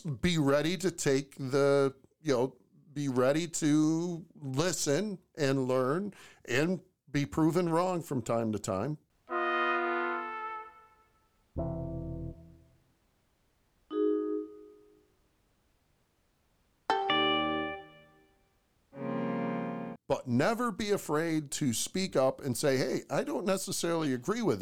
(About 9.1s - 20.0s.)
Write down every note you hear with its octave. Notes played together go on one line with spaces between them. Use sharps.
B3 F4 D#5
A4
E1 C3 E3
D#4 F#4 G#4
G4 A4 G5
D#2 D5
C#3 F3 G3 A#3 C4 F4